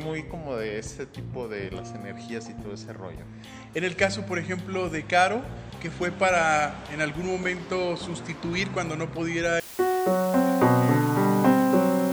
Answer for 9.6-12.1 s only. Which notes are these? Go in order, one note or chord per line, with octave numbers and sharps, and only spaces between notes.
F#4
F#3
C4
B2
D3
G3
C4
F#3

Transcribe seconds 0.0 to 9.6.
muy como de ese tipo de las energías y todo ese rollo. En el caso, por ejemplo, de Caro, que fue para en algún momento sustituir cuando no pudiera